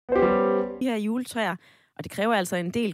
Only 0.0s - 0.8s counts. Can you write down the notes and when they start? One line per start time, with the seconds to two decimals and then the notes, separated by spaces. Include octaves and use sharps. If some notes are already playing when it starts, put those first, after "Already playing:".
0.09 B3
0.12 C5
0.15 G4
0.19 C#4
0.22 G3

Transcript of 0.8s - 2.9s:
her juletræer, og det kræver altså en del